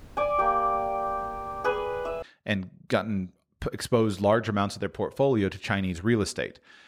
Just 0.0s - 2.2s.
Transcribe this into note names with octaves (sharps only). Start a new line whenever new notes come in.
D5 G#5
A#3 G4
G#4 B4 G#5
E5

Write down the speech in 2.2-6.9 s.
and gotten exposed large amounts of their portfolio to Chinese real estate.